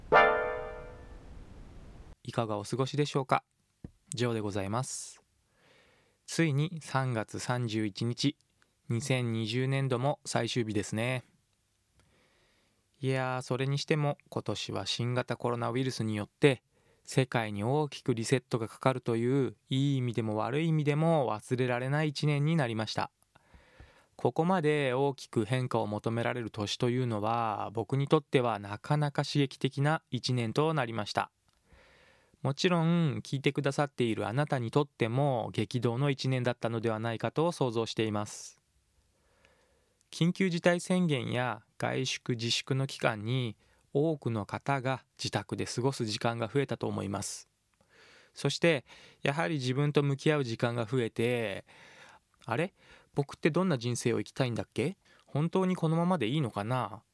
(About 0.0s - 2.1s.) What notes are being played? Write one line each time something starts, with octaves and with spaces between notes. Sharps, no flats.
A4 B4 D5 D#5 F5 G5